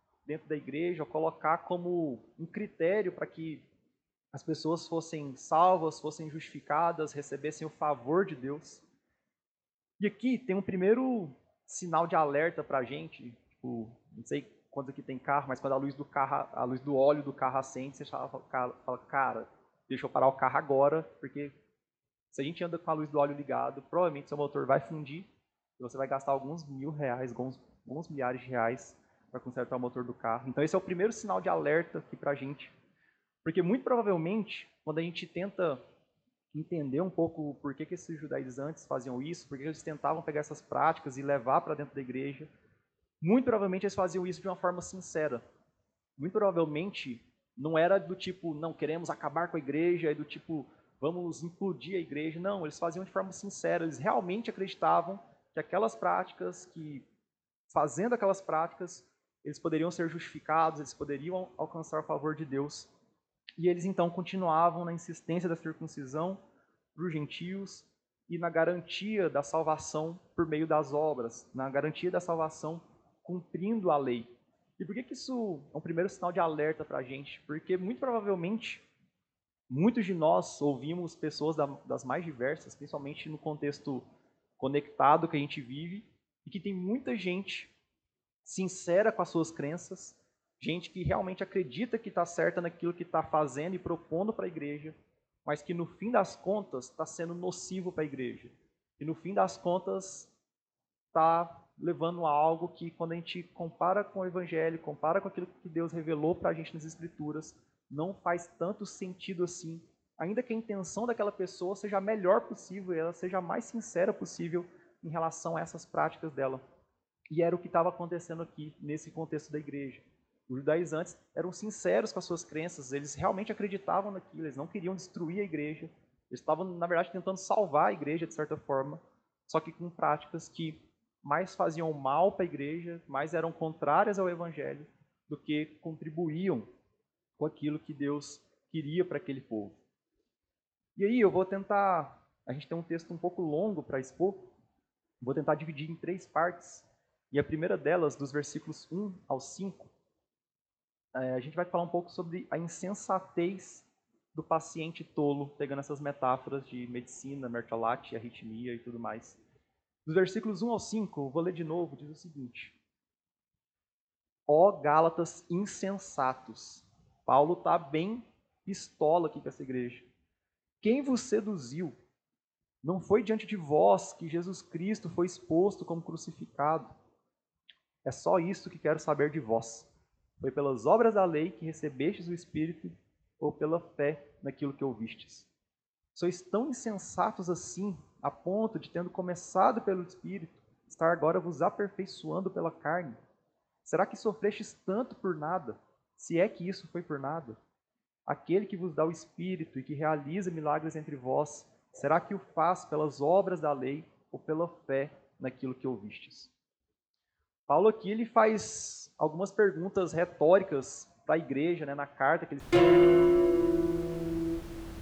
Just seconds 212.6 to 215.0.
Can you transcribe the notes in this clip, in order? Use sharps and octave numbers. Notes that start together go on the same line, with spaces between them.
E3 C#4 F4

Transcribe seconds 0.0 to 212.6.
dentro da igreja, ou colocar como um critério para que as pessoas fossem salvas, fossem justificadas, recebessem o favor de Deus. E aqui tem um primeiro sinal de alerta para a gente, tipo, não sei quando aqui tem carro, mas quando a luz do carro, a luz do óleo do carro acende, você fala, cara, deixa eu parar o carro agora, porque se a gente anda com a luz do óleo ligado, provavelmente seu motor vai fundir e você vai gastar alguns mil reais, alguns, alguns milhares de reais para consertar o motor do carro. Então esse é o primeiro sinal de alerta aqui para a gente, porque muito provavelmente quando a gente tenta entender um pouco por que, que esses judaizantes faziam isso, por que eles tentavam pegar essas práticas e levar para dentro da igreja. Muito provavelmente eles faziam isso de uma forma sincera. Muito provavelmente não era do tipo, não queremos acabar com a igreja, e do tipo, vamos implodir a igreja. Não, eles faziam de forma sincera. Eles realmente acreditavam que aquelas práticas que fazendo aquelas práticas, eles poderiam ser justificados, eles poderiam alcançar o favor de Deus. E eles então continuavam na insistência da circuncisão para os gentios e na garantia da salvação por meio das obras, na garantia da salvação cumprindo a lei. E por que, que isso é um primeiro sinal de alerta para a gente? Porque muito provavelmente muitos de nós ouvimos pessoas das mais diversas, principalmente no contexto conectado que a gente vive, e que tem muita gente sincera com as suas crenças, gente que realmente acredita que está certa naquilo que está fazendo e propondo para a igreja, mas que no fim das contas está sendo nocivo para a igreja. E no fim das contas está levando a algo que, quando a gente compara com o Evangelho, compara com aquilo que Deus revelou para a gente nas Escrituras, não faz tanto sentido assim. Ainda que a intenção daquela pessoa seja a melhor possível, ela seja a mais sincera possível em relação a essas práticas dela. E era o que estava acontecendo aqui, nesse contexto da igreja. Os judaizantes eram sinceros com as suas crenças, eles realmente acreditavam naquilo, eles não queriam destruir a igreja, eles estavam, na verdade, tentando salvar a igreja de certa forma, só que com práticas que mais faziam mal para a igreja, mais eram contrárias ao evangelho, do que contribuíam com aquilo que Deus queria para aquele povo. E aí eu vou tentar, a gente tem um texto um pouco longo para expor, vou tentar dividir em três partes, e a primeira delas, dos versículos 1 ao 5, é, a gente vai falar um pouco sobre a insensatez do paciente tolo, pegando essas metáforas de medicina, mertiolate, arritmia e tudo mais. Dos versículos 1 ao 5, vou ler de novo, diz o seguinte: Ó Gálatas insensatos. Paulo está bem pistola aqui com essa igreja. Quem vos seduziu? Não foi diante de vós que Jesus Cristo foi exposto como crucificado. É só isso que quero saber de vós. Foi pelas obras da lei que recebestes o Espírito ou pela fé naquilo que ouvistes? Sois tão insensatos assim, a ponto de, tendo começado pelo Espírito, estar agora vos aperfeiçoando pela carne? Será que sofrestes tanto por nada, se é que isso foi por nada? Aquele que vos dá o Espírito e que realiza milagres entre vós, será que o faz pelas obras da lei ou pela fé naquilo que ouvistes? Paulo aqui ele faz algumas perguntas retóricas para a igreja, né, na carta que ele